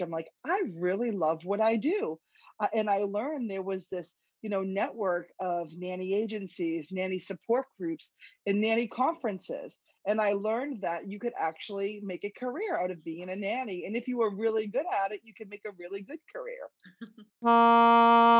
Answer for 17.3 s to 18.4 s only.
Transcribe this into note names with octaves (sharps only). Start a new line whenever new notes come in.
A#3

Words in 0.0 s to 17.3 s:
I'm like, I really love what I do. Uh, and I learned there was this, you know, network of nanny agencies, nanny support groups, and nanny conferences. And I learned that you could actually make a career out of being a nanny. And if you were really good at it, you could make a really good career.